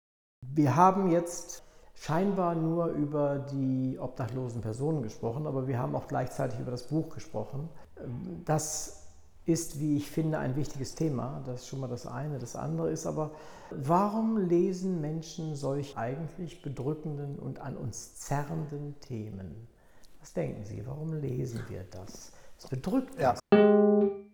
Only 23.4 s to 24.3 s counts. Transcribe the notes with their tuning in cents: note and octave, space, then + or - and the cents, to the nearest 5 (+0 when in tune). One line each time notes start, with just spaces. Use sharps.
G#3 +5 G4 +15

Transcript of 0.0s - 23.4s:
Wir haben jetzt scheinbar nur über die obdachlosen Personen gesprochen, aber wir haben auch gleichzeitig über das Buch gesprochen. Das ist, wie ich finde, ein wichtiges Thema. Das ist schon mal das eine. Das andere ist aber, warum lesen Menschen solch eigentlich bedrückenden und an uns zerrenden Themen? Was denken Sie? Warum lesen wir das? Es bedrückt ja, uns.